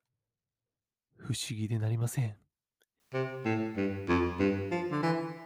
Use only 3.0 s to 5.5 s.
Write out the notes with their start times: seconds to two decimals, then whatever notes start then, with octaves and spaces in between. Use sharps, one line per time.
3.14 C3
3.45 A2
3.77 G2
4.08 F2
4.40 G2
4.71 F3
4.91 D3
5.03 E3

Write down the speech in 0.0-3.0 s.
不思議でなりません。